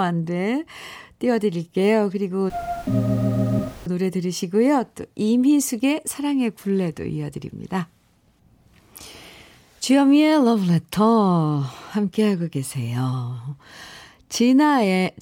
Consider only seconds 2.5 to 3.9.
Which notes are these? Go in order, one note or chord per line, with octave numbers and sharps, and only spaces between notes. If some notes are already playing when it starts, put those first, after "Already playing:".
Already playing: F5
A#2 G3 C4 D#5